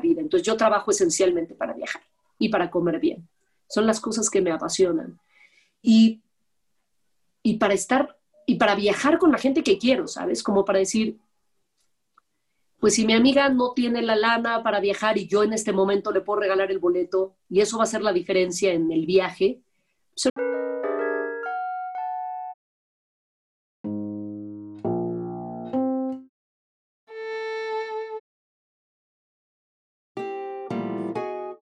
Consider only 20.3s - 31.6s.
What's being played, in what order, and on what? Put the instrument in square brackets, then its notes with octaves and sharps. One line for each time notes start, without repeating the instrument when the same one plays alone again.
[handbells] C#4 A#4 B4
B4 D#5
D4 G4 G#4 C5 D5 E5
A#4 G#6
F#5 F6
F#5 A5
[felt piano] G#2
A#1
C4
[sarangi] A4
[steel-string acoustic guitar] C4 G4
A#2 E3 F3 G3 A3 B3
F#4 G#4 D#5 F#5 G#5